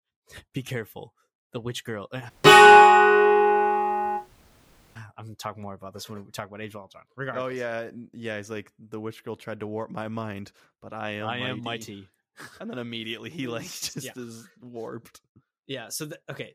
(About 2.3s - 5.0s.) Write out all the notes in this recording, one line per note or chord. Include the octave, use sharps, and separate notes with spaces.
G#3 F#4 G#4